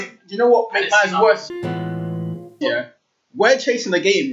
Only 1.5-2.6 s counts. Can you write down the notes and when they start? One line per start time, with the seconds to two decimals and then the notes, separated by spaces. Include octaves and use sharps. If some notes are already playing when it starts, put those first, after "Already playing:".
Already playing: F4
1.63 A2 E3 G#3 B3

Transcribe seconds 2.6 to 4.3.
nothing. Yeah, we're chasing the game.